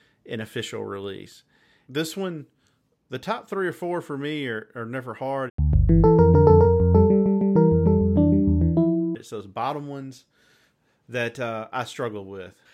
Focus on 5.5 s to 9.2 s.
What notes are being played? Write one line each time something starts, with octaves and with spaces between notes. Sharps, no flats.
D2
G1
E3
E3 A4
F2 A#4
D3 A#4
F2 A4
F2 A#4
F2
G3 A4
G3
G3
G3
E3 A#4
F2
G3 A4
F2
E3 D4
G3
E2
E3
F3 E4